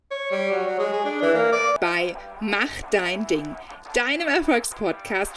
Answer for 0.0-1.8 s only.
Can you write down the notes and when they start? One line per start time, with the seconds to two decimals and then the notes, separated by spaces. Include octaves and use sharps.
0.11 C#5
0.31 G3
0.51 F#3
0.66 F#3
0.79 G#3
0.93 G#4
1.05 D4
1.22 E3
1.34 A#3
1.52 D5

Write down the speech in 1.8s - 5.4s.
bei Mach dein Ding, deinem Erfolgspodcast